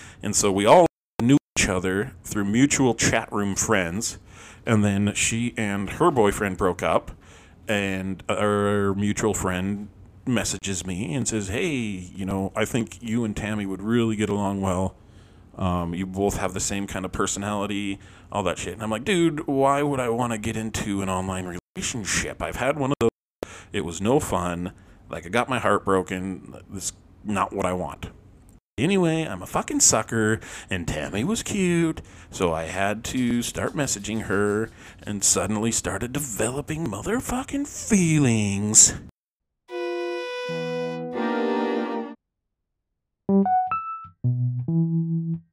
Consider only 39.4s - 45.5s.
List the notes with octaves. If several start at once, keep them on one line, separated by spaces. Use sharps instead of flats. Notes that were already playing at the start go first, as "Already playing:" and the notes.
F4 B4
E3 B3
A#3 D4 D#4 F4 G4 A#4
G3
F#5
E6
B2
E3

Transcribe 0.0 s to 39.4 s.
and so we all knew each other through mutual chat room friends. And then she and her boyfriend broke up, and our mutual friend messages me and says, "Hey, you know, I think you and Tammy would really get along well." Um, you both have the same kind of personality, all that shit. And I'm like, dude, why would I want to get into an online relationship? I've had one of those. It was no fun. Like, I got my heart broken. This not what I want. Anyway, I'm a fucking sucker, and Tammy was cute, so I had to start messaging her and suddenly started developing motherfucking feelings.